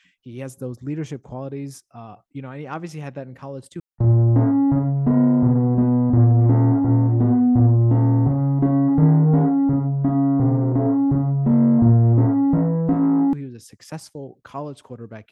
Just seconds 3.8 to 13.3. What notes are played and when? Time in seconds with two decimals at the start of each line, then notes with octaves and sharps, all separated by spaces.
4.00 A#2
4.36 C#4
4.71 C#3
5.06 B3
5.42 B2
5.78 B3
6.13 A#2
6.49 C#4
6.84 A#2
7.20 B3
7.55 A#2
7.91 C#4
8.26 C#3
8.62 C#4
8.98 D#3
9.33 C#4
9.69 C#3
10.04 C#4
10.39 B2
10.75 C#4
11.11 C#3
11.46 A#3
11.82 A#2
12.18 C#4
12.53 E3
12.89 C#4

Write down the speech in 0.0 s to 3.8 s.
He has those leadership qualities. Uh, you know, and he obviously had that in college too.